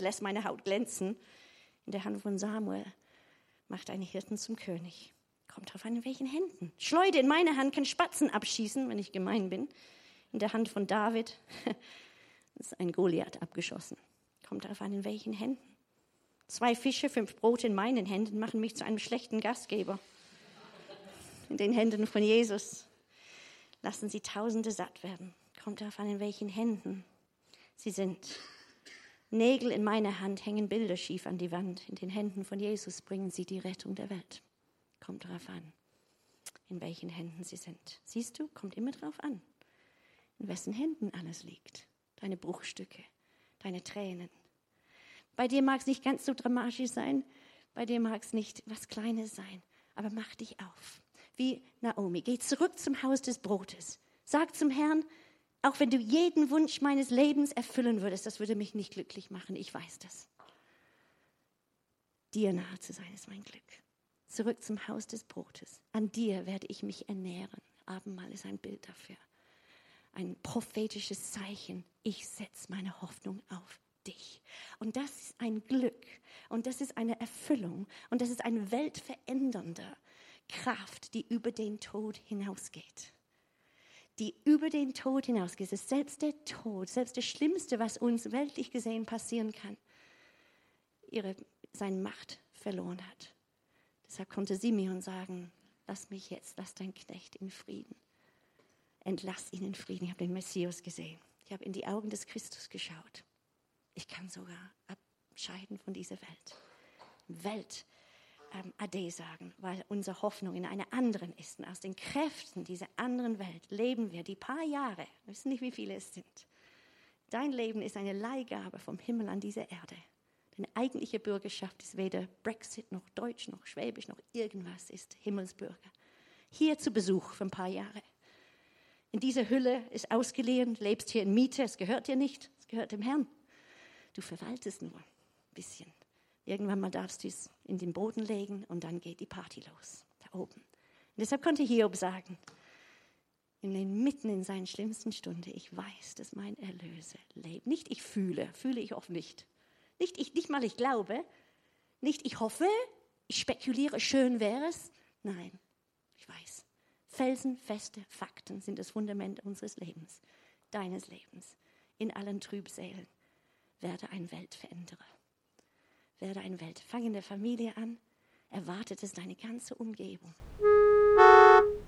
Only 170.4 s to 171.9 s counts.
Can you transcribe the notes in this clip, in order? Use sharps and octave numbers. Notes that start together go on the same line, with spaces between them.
G#4
F#4 A4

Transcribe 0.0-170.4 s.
lässt meine Haut glänzen. In der Hand von Samuel macht einen Hirten zum König. Kommt darauf an, in welchen Händen. Schleude in meiner Hand kann Spatzen abschießen, wenn ich gemein bin. In der Hand von David ist ein Goliath abgeschossen. Kommt darauf an, in welchen Händen. Zwei Fische, fünf Brote in meinen Händen machen mich zu einem schlechten Gastgeber. In den Händen von Jesus lassen sie Tausende satt werden. Kommt darauf an, in welchen Händen sie sind. Nägel in meiner Hand hängen Bilder schief an die Wand. In den Händen von Jesus bringen sie die Rettung der Welt. Kommt darauf an, in welchen Händen sie sind. Siehst du, kommt immer darauf an, in wessen Händen alles liegt. Deine Bruchstücke, deine Tränen. Bei dir mag es nicht ganz so dramatisch sein, bei dir mag es nicht was Kleines sein, aber mach dich auf. Wie Naomi, geh zurück zum Haus des Brotes. Sag zum Herrn, auch wenn du jeden Wunsch meines Lebens erfüllen würdest, das würde mich nicht glücklich machen, ich weiß das. Dir nahe zu sein ist mein Glück. Zurück zum Haus des Brotes. An dir werde ich mich ernähren. Abendmahl ist ein Bild dafür ein prophetisches Zeichen. Ich setze meine Hoffnung auf dich. Und das ist ein Glück und das ist eine Erfüllung und das ist eine weltverändernde Kraft, die über den Tod hinausgeht. Die über den Tod hinausgeht. Ist selbst der Tod, selbst das Schlimmste, was uns weltlich gesehen passieren kann, ihre, seine Macht verloren hat. Deshalb konnte Simeon sagen, lass mich jetzt, lass dein Knecht in Frieden entlass ihn in Frieden. Ich habe den Messias gesehen. Ich habe in die Augen des Christus geschaut. Ich kann sogar abscheiden von dieser Welt. Welt ähm, Ade sagen, weil unsere Hoffnung in einer anderen ist. Und aus den Kräften dieser anderen Welt leben wir die paar Jahre, wir wissen nicht, wie viele es sind. Dein Leben ist eine Leihgabe vom Himmel an diese Erde. Deine eigentliche Bürgerschaft ist weder Brexit noch Deutsch noch Schwäbisch noch irgendwas, ist Himmelsbürger. Hier zu Besuch für ein paar Jahre. In dieser Hülle ist ausgeliehen, lebst hier in Miete, es gehört dir nicht, es gehört dem Herrn. Du verwaltest nur ein bisschen. Irgendwann mal darfst du es in den Boden legen und dann geht die Party los, da oben. Und deshalb konnte Hiob sagen, mitten in seinen schlimmsten Stunden, ich weiß, dass mein Erlöser lebt. Nicht ich fühle, fühle ich oft nicht. Nicht, ich, nicht mal ich glaube, nicht ich hoffe, ich spekuliere, schön wäre es. Nein, ich weiß, Felsenfeste Fakten sind das Fundament unseres Lebens, deines Lebens. In allen Trübsälen werde ein Weltveränderer. Werde ein Welt. Fang in der Familie an. Erwartet, dass deine ganze Umgebung